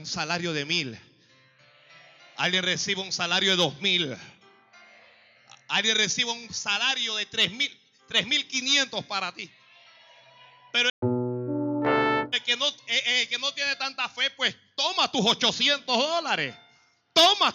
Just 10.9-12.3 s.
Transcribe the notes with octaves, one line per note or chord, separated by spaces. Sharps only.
B2
D4
D2 C3 A4 F5